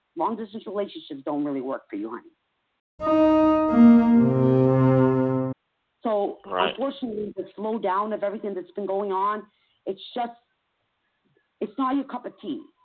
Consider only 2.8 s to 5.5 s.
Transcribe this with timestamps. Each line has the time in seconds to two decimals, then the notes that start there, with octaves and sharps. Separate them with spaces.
3.02 D#4
3.70 A#3
4.18 C3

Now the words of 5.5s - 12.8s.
So right. unfortunately, the slowdown of everything that's been going on, it's just, it's not your cup of tea.